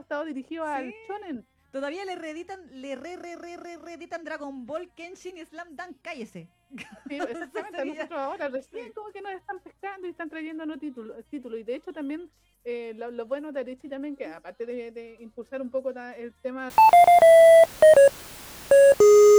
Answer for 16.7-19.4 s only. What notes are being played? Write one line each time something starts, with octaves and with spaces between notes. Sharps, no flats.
A5
F5
F5
E5
D#5
C#5
C#5
G#4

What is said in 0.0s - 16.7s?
ha estado dirigido al shonen. Todavía le reeditan, le re, re, re, re, reeditan Dragon Ball, Kenshin y Slam Dunk, cállese. Sí, exactamente, nosotros ahora recién como que nos están pescando y están trayendo no títulos. Título. Y de hecho también eh, lo, bueno de Arichi también, que aparte de, impulsar un poco el tema